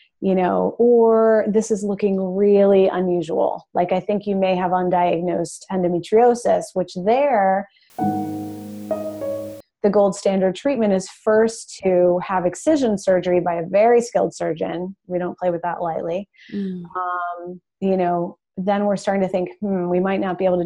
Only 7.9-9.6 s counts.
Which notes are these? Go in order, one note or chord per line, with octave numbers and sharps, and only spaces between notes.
G#2 D#3 A#3 F#5
D#5
C#5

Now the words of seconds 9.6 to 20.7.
the gold standard treatment is first to have excision surgery by a very skilled surgeon. We don't play with that lightly. Mm. um, you know then we're starting to think, hmm, we might not be able to